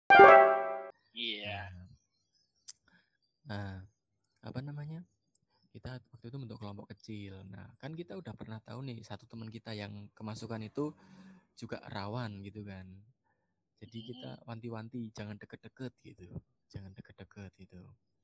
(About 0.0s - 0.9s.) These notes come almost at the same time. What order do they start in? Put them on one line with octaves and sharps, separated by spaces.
G5 F5 G4 C#5 E5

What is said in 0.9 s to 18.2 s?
iya Nah, nah, apa namanya? Kita waktu itu bentuk kelompok kecil. Nah, kan kita udah pernah tahu nih satu teman kita yang kemasukan itu juga rawan gitu kan. Jadi kita wanti-wanti jangan deket-deket gitu. Jangan deket-deket gitu.